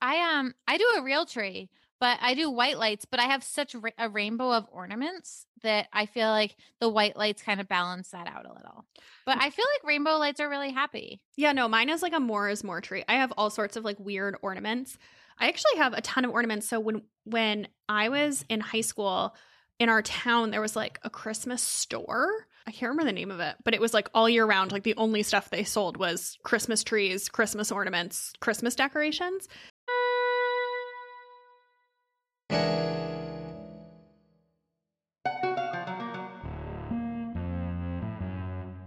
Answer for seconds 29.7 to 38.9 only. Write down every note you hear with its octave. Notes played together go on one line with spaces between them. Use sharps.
B4
C#2 E3 D4 G#4 A#4 F#5
F#5
F#4
F5
F3
F#3
A#3
F#3
D1
A#3
F2
A2
F#2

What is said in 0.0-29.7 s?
I um I do a real tree, but I do white lights, but I have such ra- a rainbow of ornaments that I feel like the white lights kind of balance that out a little. But I feel like rainbow lights are really happy. Yeah, no, mine is like a more is more tree. I have all sorts of like weird ornaments. I actually have a ton of ornaments. So when when I was in high school, in our town there was like a Christmas store. I can't remember the name of it, but it was like all year round. Like the only stuff they sold was Christmas trees, Christmas ornaments, Christmas decorations.